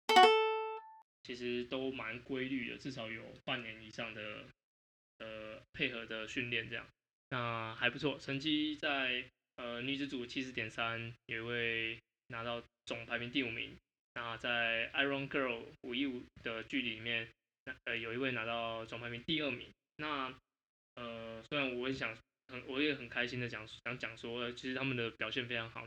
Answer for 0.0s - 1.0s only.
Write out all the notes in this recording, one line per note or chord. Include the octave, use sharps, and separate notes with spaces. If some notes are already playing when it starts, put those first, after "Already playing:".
A4
F#4
A4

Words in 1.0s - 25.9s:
其实都蛮规律的，至少有半年以上的呃配合的训练这样，那还不错，成绩在呃女子组七十点三有一位拿到总排名第五名，那在 Iron Girl 五一五的距离里面，呃有一位拿到总排名第二名，那呃虽然我也想。很，我也很开心的讲，想讲说，其实他们的表现非常好。